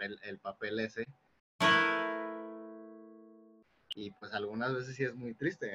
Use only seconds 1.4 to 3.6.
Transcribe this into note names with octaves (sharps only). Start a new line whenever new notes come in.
A3 E4 A#4 B4